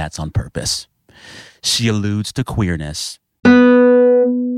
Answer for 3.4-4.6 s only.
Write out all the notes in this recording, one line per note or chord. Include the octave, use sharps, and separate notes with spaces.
B3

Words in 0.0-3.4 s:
that's on purpose. She alludes to queerness,